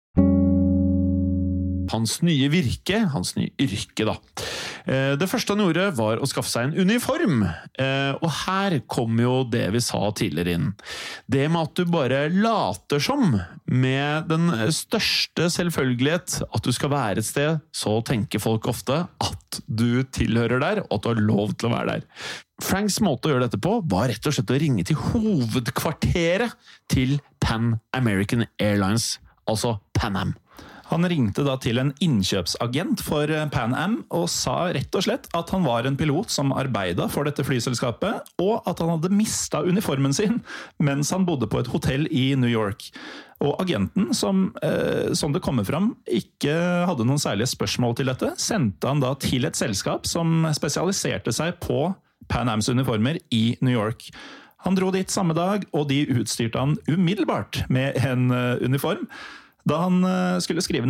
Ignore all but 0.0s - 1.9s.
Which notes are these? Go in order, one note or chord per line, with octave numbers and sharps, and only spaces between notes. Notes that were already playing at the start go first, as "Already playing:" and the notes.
F2 G3 C#4